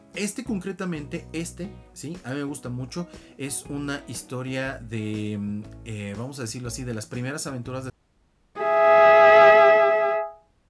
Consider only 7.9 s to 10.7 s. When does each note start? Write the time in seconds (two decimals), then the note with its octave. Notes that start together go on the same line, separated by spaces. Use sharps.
8.61 G#4 E5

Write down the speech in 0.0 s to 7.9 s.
este concretamente, este, sí, a mí me gusta mucho. Es una historia de, mm, eh, vamos a decirlo así, de las primeras aventuras de